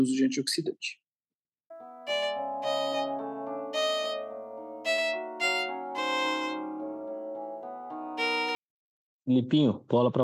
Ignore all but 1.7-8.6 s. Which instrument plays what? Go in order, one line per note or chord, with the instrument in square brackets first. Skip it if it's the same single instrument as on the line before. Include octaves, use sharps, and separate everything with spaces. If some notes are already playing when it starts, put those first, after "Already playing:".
Already playing: [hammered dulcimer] E4
B3
[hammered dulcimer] G#3 [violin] D5
[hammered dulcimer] C#3
[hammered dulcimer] C#3 [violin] D#5
[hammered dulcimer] E3
A3
D4
[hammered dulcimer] D4 [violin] D#5
[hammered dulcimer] A2
A#3
D#4
[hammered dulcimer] A#3 [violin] E5
[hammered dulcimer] F#4
[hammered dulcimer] F#3 [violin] F5
[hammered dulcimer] C#4
[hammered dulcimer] D#3 [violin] C5
[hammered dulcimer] D#3
G3
A2
A2
E3
B3
D#3
[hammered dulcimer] B3 [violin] A#4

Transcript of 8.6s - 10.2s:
Lipinho, bola para